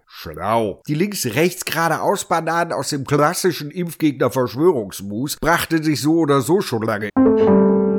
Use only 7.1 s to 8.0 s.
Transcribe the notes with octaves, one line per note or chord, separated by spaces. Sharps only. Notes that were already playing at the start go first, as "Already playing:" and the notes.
C4
A3
A3
G3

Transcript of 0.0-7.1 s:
Schlau. Die links-rechts geradeaus Bananen aus dem klassischen Impfgegner-Verschwörungsmus brachten sich so oder so schon lange